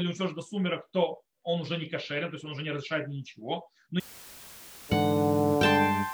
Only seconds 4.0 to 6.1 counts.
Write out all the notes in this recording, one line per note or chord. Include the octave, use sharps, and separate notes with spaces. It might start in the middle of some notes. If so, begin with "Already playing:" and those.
G#2 D3 E3 F#5
G2 G#3 G5 A5 C6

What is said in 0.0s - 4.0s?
или уничтожен до сумерок, то он уже не кошерен, то есть он уже не разрешает ничего. Но